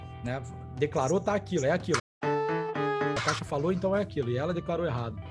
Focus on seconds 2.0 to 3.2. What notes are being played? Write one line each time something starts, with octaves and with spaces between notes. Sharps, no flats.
D3 A4
E3
D3 G#4
D3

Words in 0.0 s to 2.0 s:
né, declarou tá aquilo, é aquilo.